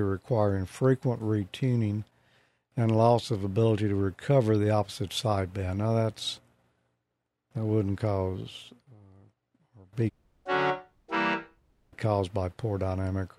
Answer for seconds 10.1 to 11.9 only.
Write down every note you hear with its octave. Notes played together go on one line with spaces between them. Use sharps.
D3 F#3 C#4 F#4
E3 G3 A#3 E4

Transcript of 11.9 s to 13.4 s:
caused by poor dynamic